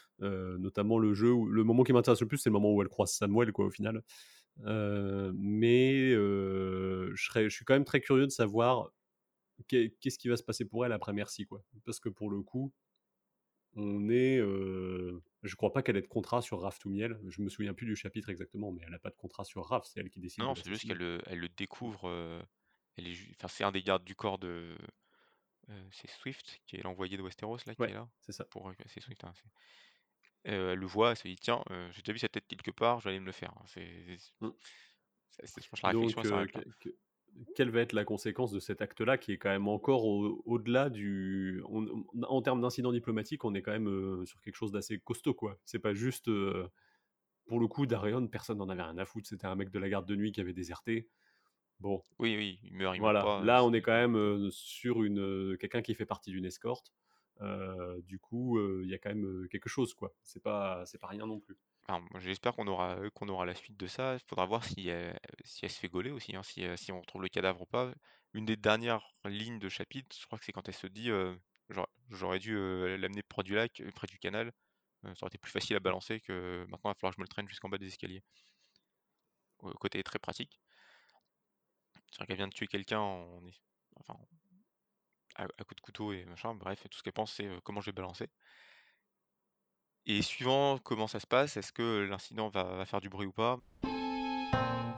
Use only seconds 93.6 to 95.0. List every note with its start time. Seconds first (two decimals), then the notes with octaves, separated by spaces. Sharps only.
93.84 C4 A4 G#5
94.53 A#2 C4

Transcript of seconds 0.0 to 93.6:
euh, notamment le jeu, où, le moment qui m'intéresse le plus, c'est le moment où elle croise Samuel, quoi, au final. Euh, mais euh, je, serais, je suis quand même très curieux de savoir qu'est- qu'est-ce qui va se passer pour elle après Merci, quoi. Parce que pour le coup, on est. euh, je crois pas qu'elle ait de contrat sur Raph Toumiel. Je me souviens plus du chapitre exactement, mais elle a pas de contrat sur Raph, c'est elle qui décide. Non, c'est juste qu'elle le, elle le découvre. euh, elle est, enfin, c'est un des gardes du corps de. euh, c'est Swift qui est l'envoyé de Westeros là, qui Ouais, est là. c'est ça. Pour, c'est Swift. hein, Euh, elle le voit, elle se dit tiens, euh, j'ai déjà vu sa tête quelque part, je vais aller me le faire. C'est, c'est- Mm. je pense que la réflexion Donc, que- que- quelle va être la conséquence de cet acte-là qui est quand même encore au- au-delà du. on- en termes d'incident diplomatique, on est quand même euh, sur quelque chose d'assez costaud, quoi. C'est pas juste. pour le coup, Darion, personne n'en avait rien à foutre. C'était un mec de la garde de nuit qui avait déserté. Bon, Oui, oui, il meurt, il voilà. meurt pas. Là, on est quand même sur une quelqu'un qui fait partie d'une escorte. Euh, du coup, euh, il y a quand même euh, quelque chose, quoi. C'est pas, c'est pas rien non plus. J'espère qu'on aura, qu'on aura la suite de ça. Il faudra voir si si elle se fait gauler aussi, hein, si, si on retrouve le cadavre ou pas. Une des dernières lignes de chapitre, je crois que c'est quand elle se dit j'aurais dû l'amener près du lac, près du canal. Ça aurait été plus facile à balancer que maintenant il va falloir que je me le traîne jusqu'en bas des escaliers. Côté est très pratique. C'est-à-dire qu'elle vient de tuer quelqu'un en, enfin, à, à coup de couteau et machin. Bref, tout ce qu'elle pense, c'est euh, comment je vais balancer. Et suivant comment ça se passe, est-ce que l'incident va, faire du bruit ou pas?